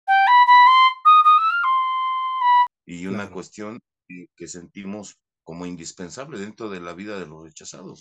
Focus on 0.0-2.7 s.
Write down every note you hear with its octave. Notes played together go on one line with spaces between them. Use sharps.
G5
B5
B5
C6
D#6
D#6
E6
F6
C6
B5